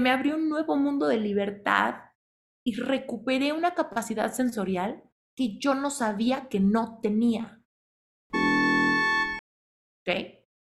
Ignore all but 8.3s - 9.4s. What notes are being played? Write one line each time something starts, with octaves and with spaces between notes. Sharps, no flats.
E1 A5 C#6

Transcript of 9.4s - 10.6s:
¿Ok?